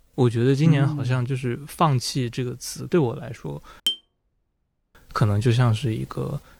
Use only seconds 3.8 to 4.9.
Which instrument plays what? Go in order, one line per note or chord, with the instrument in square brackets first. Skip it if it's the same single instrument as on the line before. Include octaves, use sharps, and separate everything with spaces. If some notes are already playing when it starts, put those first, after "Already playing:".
[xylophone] G7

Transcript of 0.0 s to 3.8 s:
我觉得今年好像就是“放弃”这个词对我来说，